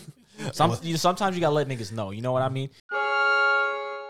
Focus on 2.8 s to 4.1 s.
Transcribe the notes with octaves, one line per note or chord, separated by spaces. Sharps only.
G#4 C#5 F6